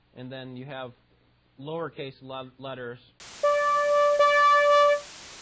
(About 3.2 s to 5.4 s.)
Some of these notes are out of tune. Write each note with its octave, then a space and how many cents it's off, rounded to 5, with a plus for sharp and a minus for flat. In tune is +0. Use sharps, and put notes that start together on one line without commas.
D5 -15
D5 -20